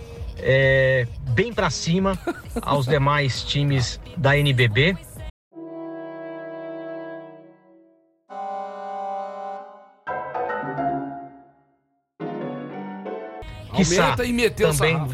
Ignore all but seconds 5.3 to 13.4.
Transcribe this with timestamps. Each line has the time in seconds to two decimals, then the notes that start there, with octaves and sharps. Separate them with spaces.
5.54 D#3 F#3 E4
8.30 G3 G#3 C4 F#5
10.07 C5 D#5 F#5 B5 E6 G6
10.34 B4 C#5 F#5 A5 D#6
10.49 A5 E6 F#6 A#6
10.63 D3 G4
10.77 C#2 C#3 F5 G#5
12.20 D#3 F#3 G#3 B3 D4 F4
12.41 D3 B3 C#5
12.69 G3 D4 A#4 F#5
13.05 A3 E4 A4 C5 F#5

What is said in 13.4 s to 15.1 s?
quiçá e o também sarrafo.